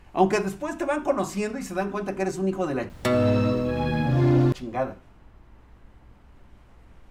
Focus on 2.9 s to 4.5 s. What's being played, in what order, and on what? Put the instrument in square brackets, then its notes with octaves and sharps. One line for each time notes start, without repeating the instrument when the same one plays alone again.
[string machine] G#2 D#4 E6 [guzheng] B2
[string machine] D#2 G#5
C3 D4 F4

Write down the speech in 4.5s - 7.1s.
chingada.